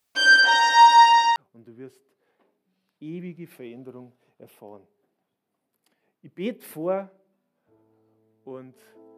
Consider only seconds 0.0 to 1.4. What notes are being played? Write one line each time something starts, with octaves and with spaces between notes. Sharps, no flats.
G6
A#5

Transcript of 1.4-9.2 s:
und du wirst ewige Veränderung erfahren. Ich bete vor und